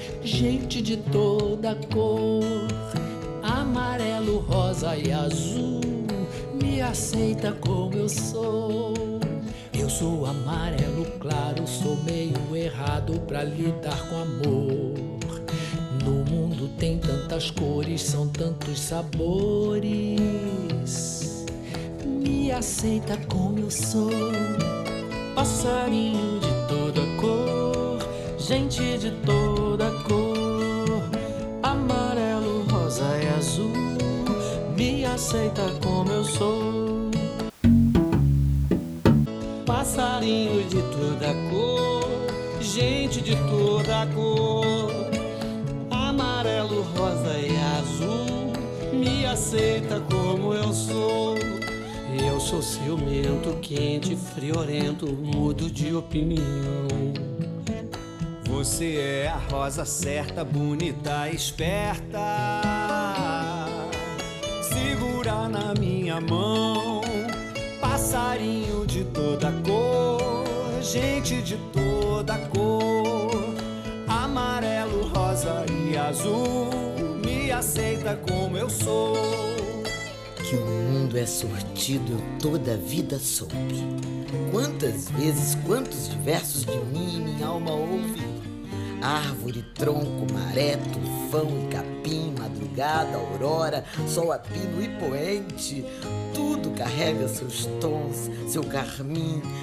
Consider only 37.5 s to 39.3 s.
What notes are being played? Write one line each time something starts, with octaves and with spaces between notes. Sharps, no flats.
F#1
E3
C#2
E2
D2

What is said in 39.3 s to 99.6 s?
Passarinho de toda cor, gente de toda cor amarelo, rosa e azul. Me aceita como eu sou. Sou ciumento, quente, friorento, mudo de opinião. Você é a rosa certa, bonita, esperta. Segura na minha mão, passarinho de toda cor, gente de toda cor amarelo, rosa e azul. Me aceita como eu sou. Que o mundo é sortido, eu toda a vida soube. Quantas vezes, quantos diversos de mim e minha alma ouve? Árvore, tronco, maré, tufão e capim, madrugada, aurora, sol a pino e poente. Tudo carrega seus tons, seu carmim,